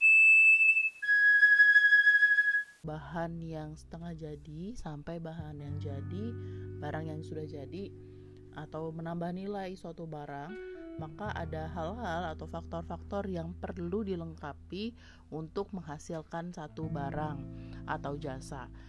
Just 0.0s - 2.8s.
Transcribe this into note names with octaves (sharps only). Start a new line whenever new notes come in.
E7
G#6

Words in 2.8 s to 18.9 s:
bahan yang setengah jadi sampai bahan yang jadi, barang yang sudah jadi atau menambah nilai suatu barang, maka ada hal-hal atau faktor-faktor yang perlu dilengkapi untuk menghasilkan satu barang atau jasa.